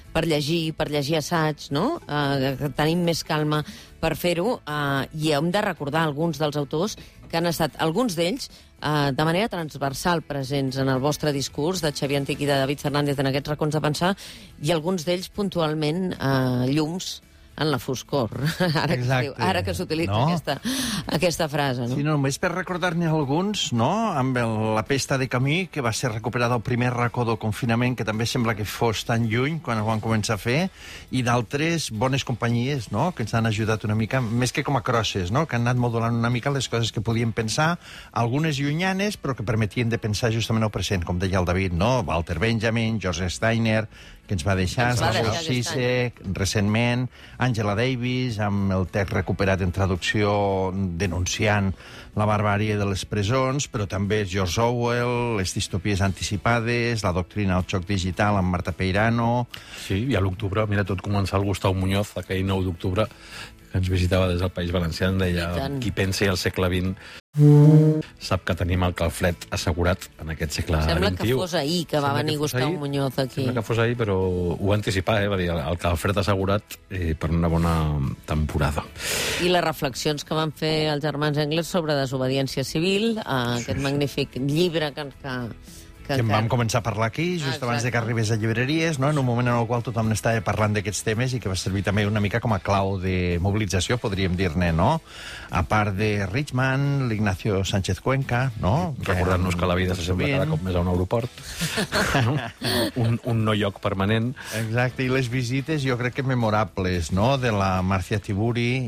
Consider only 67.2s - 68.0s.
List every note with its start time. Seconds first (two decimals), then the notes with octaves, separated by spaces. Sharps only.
67.36 D3
67.64 D#3